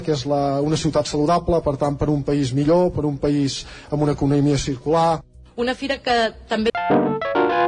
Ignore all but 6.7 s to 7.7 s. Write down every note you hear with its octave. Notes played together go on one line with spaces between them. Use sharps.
F5 A5
D3 G3 A#3 B3 D#4
A4
C#5 E5
D4 F4 F#4 A#4
F4 B4 G#5